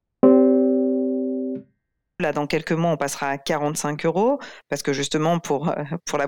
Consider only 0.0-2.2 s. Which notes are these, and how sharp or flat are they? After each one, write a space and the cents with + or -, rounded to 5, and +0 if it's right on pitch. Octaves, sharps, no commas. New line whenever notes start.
C4 -15 G4 +0 D5 -45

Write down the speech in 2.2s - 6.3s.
Là, dans quelques mois, on passera à 45 euros parce que justement, pour pour la